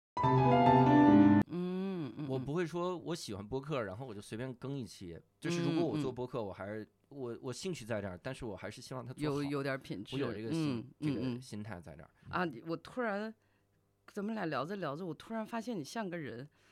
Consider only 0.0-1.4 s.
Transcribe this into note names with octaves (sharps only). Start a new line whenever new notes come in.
B5
C3 A5
G#5
B3
F5
C3 A5
D4
G#2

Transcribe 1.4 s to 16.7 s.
嗯嗯，我不会说我喜欢播客，然后我就随便更一期。就是如果我做播客，我还是我我兴趣在这儿，但是我还是希望他做。有有点品质，我有这个心、嗯这个心态在这儿。啊，我突然，咱们俩聊着聊着，我突然发现你像个人。